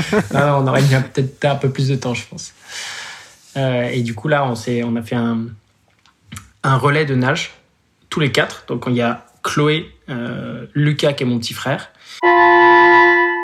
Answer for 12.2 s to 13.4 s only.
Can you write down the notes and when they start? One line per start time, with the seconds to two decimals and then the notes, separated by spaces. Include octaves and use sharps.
12.22 F4 A5 B5